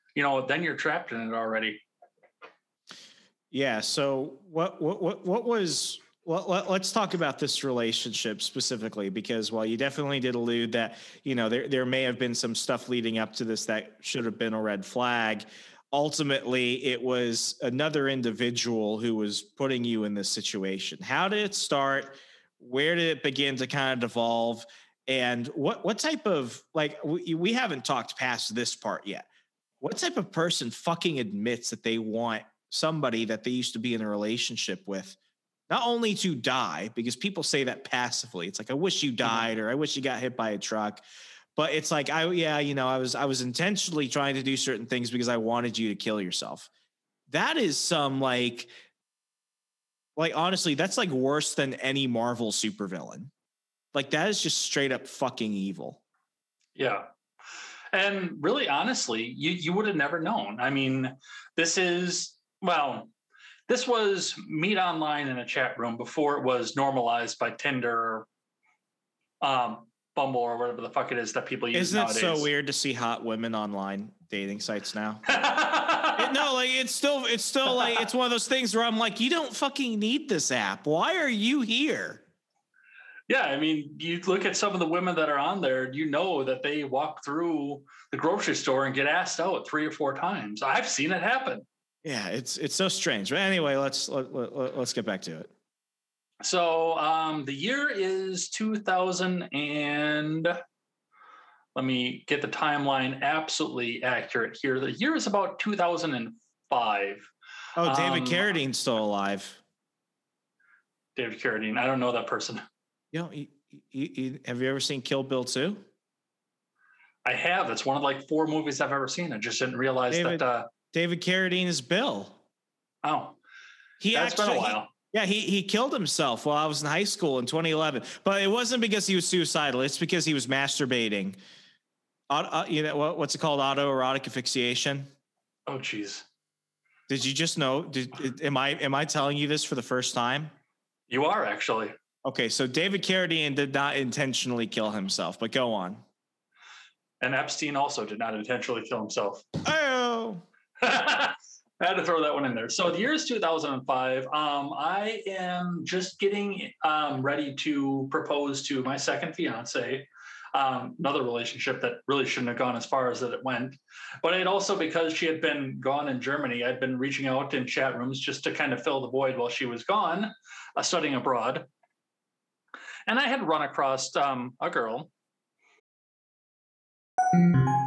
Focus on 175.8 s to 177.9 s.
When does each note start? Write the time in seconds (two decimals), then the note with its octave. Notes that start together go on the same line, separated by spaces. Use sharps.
177.18 F#5
177.33 F3
177.54 C3
177.67 G#5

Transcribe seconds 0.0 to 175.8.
You know, then you're trapped in it already. Yeah. So what what what what was well, let, us talk about this relationship specifically because while you definitely did allude that you know there there may have been some stuff leading up to this that should have been a red flag ultimately it was another individual who was putting you in this situation. How did it start? Where did it begin to kind of devolve? And what what type of like we, we haven't talked past this part yet. What type of person fucking admits that they want somebody that they used to be in a relationship with not only to die because people say that passively. It's like I wish you mm-hmm. died or I wish you got hit by a truck but it's like I yeah, you know, I was I was intentionally trying to do certain things because I wanted you to kill yourself. That is some like like honestly, that's like worse than any Marvel supervillain. Like that is just straight up fucking evil. Yeah. And really honestly, you you would have never known. I mean, this is well, this was meet online in a chat room before it was normalized by Tinder um, Bumble or whatever the fuck it is that people use. Isn't nowadays. it so weird to see hot women online dating sites now? it, no, like it's still it's still like it's one of those things where I'm like, you don't fucking need this app. Why are you here? Yeah, I mean, you look at some of the women that are on there, you know that they walk through the grocery store and get asked out three or four times. I've seen it happen. Yeah, it's it's so strange. But anyway, let's let, let, let's get back to it. So um, the year is 2000 and let me get the timeline absolutely accurate here. The year is about 2005. Oh, David um, Carradine's still alive. David Carradine. I don't know that person. You know, have you ever seen Kill Bill 2? I have. It's one of like four movies I've ever seen. I just didn't realize David, that. Uh, David Carradine is Bill. Oh, he that's actually, been a while. Yeah, he he killed himself while I was in high school in 2011. But it wasn't because he was suicidal. It's because he was masturbating. Uh, you know what, what's it called? Autoerotic asphyxiation. Oh, jeez. Did you just know? Did, am I am I telling you this for the first time? You are actually. Okay, so David Carradine did not intentionally kill himself, but go on. And Epstein also did not intentionally kill himself. Oh. I had to throw that one in there. So the year is 2005. Um, I am just getting um, ready to propose to my second fiance. Um, another relationship that really shouldn't have gone as far as that it went. But it also because she had been gone in Germany, I'd been reaching out in chat rooms just to kind of fill the void while she was gone, uh, studying abroad. And I had run across um, a girl.